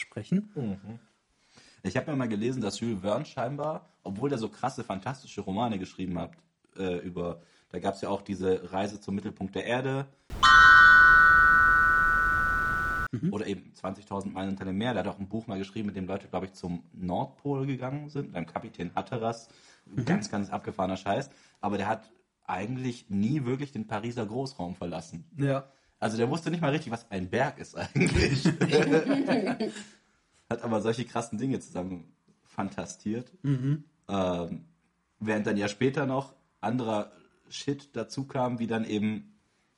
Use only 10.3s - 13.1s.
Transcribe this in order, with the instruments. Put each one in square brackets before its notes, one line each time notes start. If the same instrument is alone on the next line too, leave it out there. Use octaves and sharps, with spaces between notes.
[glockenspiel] C6 D6 E6 F#6 G6 A#6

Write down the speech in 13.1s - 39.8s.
oder eben 20.000 Meilen unter dem Meer. Der hat auch ein Buch mal geschrieben, mit dem Leute, glaube ich, zum Nordpol gegangen sind, beim Kapitän Hatteras. Ganz, ganz abgefahrener Scheiß. Aber der hat eigentlich nie wirklich den Pariser Großraum verlassen. Ja. Also der wusste nicht mal richtig, was ein Berg ist eigentlich. Hat aber solche krassen Dinge zusammen fantastiert. Ähm, während dann ja später noch anderer Shit dazu kam, wie dann eben